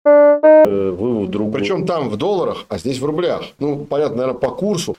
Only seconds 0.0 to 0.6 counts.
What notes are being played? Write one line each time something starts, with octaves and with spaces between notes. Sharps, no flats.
D4
D#4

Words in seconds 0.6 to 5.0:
э, Вывод другой. Причем там в долларах, а здесь в рублях. Ну, понятно, наверное, по курсу.